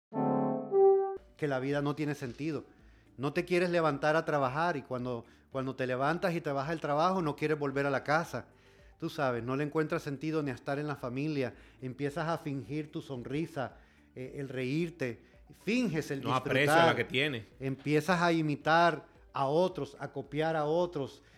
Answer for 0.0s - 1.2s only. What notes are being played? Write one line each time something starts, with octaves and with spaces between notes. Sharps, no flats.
D3 F#3 G#3 A3 C4
G4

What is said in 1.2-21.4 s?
que la vida no tiene sentido. No te quieres levantar a trabajar y cuando, cuando te levantas y te vas al trabajo no quieres volver a la casa. Tú sabes, no le encuentras sentido ni a estar en la familia. Empiezas a fingir tu sonrisa, eh, el reírte, finges el No disfrutar. la que tiene. Empiezas a imitar a otros, a copiar a otros.